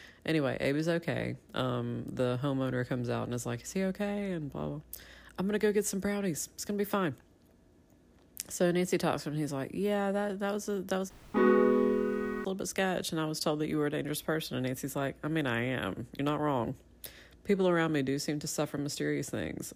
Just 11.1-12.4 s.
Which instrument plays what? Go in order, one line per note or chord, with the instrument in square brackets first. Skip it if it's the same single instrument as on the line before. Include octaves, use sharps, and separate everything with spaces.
[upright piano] G#3 B3 F#4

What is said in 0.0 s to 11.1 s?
anyway, Abe is okay. Um, the homeowner comes out and is like, is he okay? And blah, blah. I'm going to go get some brownies. It's going to be fine. So Nancy talks to him and he's like, Yeah, that, that was a that was